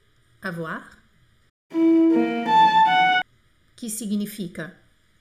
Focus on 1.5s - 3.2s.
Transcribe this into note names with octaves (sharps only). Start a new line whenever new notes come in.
E4
A#3
A5
F#5